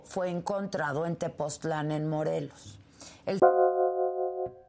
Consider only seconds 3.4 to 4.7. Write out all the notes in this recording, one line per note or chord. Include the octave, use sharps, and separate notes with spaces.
F#4 C5 D#5 F5 F#5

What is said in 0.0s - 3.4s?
fue encontrado en Tepoztlán, en Morelos. El